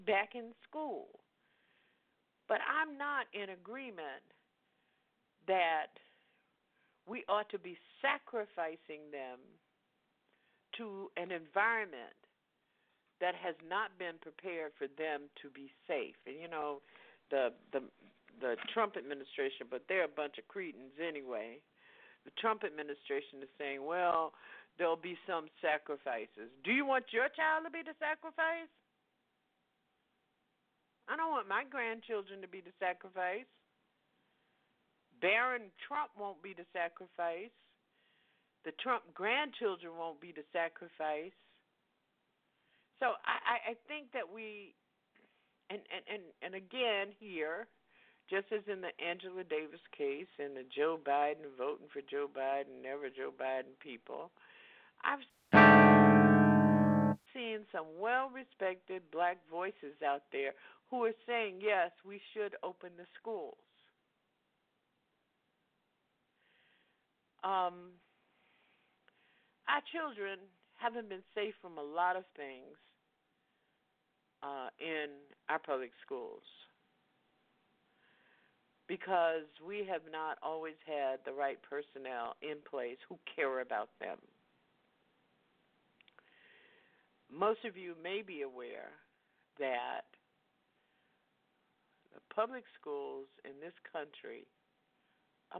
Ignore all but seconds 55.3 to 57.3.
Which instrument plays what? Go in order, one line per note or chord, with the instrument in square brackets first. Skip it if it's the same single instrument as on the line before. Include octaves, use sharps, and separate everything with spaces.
[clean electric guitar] G#2 D3 A3 G4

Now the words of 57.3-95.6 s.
seen some well respected black voices out there who are saying, yes, we should open the schools. Um, our children haven't been safe from a lot of things uh, in our public schools because we have not always had the right personnel in place who care about them. Most of you may be aware that the public schools in this country are